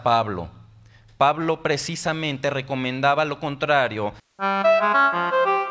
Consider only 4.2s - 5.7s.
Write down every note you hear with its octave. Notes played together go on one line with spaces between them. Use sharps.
G3
E5
G#3
C#4
F3
C5
G4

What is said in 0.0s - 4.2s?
Pablo. Pablo precisamente recomendaba lo contrario